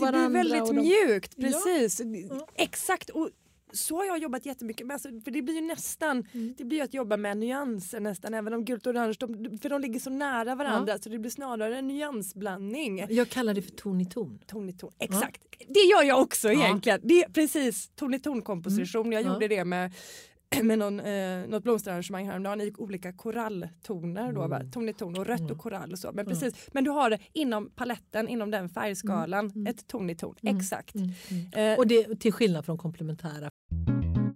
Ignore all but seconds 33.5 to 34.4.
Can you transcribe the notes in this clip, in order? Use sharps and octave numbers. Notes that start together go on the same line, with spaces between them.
E2
B2 G#3 C#4
E2
B2 G#3 C#4